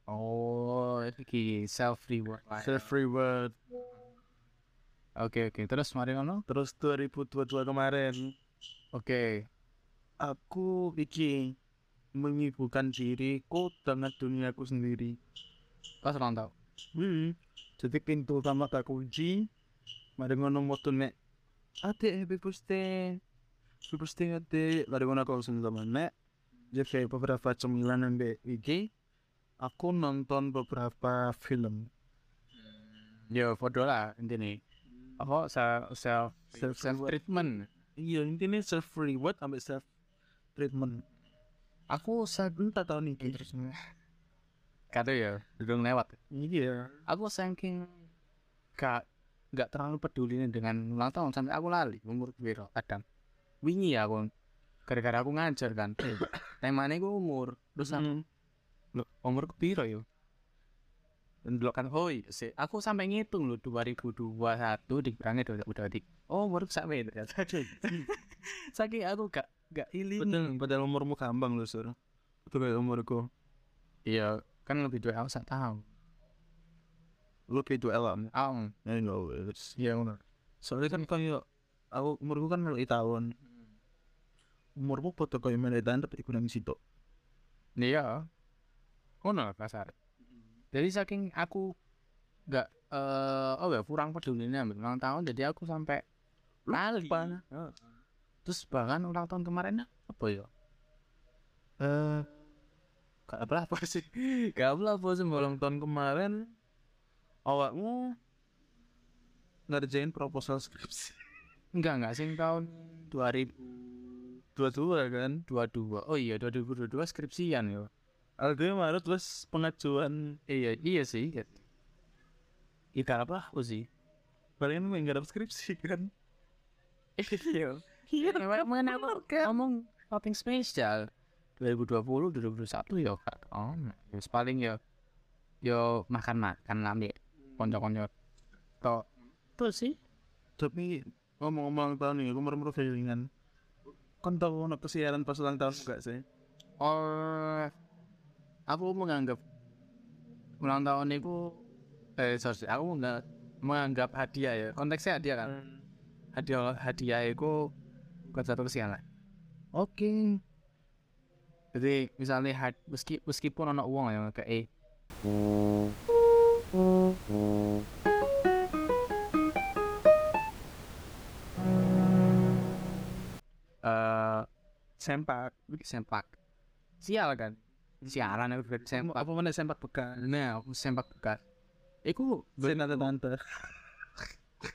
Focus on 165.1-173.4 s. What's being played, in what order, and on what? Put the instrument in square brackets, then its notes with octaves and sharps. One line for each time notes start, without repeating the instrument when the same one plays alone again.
[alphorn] G#2
A#4
F#3
G#2
[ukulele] G#4
C#5
F#4
D#4
B4
G#4
D#4
G5
G#4
D#5
A5
[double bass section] B2 D#3 E3 F#3